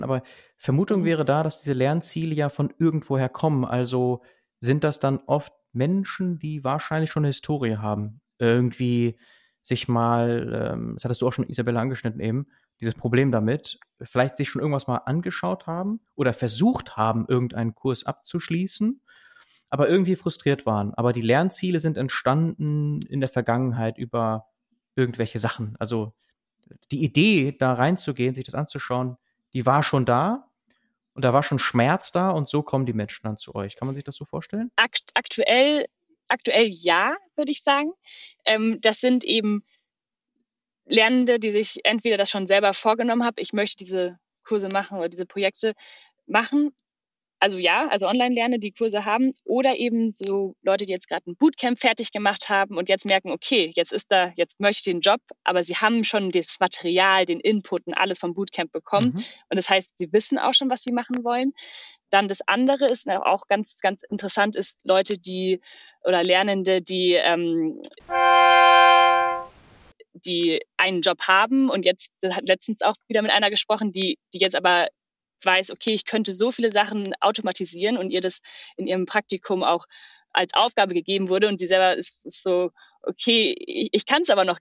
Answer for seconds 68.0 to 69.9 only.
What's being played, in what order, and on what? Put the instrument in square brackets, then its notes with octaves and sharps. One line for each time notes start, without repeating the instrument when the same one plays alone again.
[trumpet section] F4 C5 G5